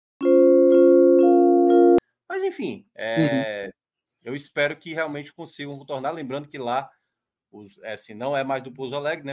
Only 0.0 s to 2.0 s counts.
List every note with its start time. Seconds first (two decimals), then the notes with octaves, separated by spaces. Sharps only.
0.21 C#4 F4 C5
0.70 C#4 F4 C5
1.19 C#4 F4 A#4 F5
1.67 C#4 F4 A#4 F5